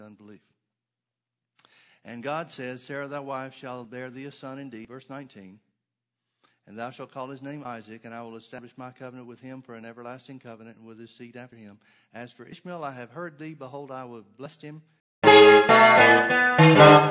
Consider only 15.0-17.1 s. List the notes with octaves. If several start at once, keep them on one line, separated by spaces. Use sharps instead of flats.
G#2 G#4
B2 A3
A2 B3
B3
D#3
G2 D3